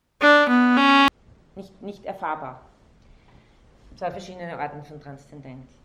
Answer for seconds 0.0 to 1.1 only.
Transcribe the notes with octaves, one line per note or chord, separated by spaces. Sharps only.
D4
B3
C#4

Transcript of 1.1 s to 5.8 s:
nicht, nicht erfahrbar. Zwei verschiedene Arten von Transzendenz.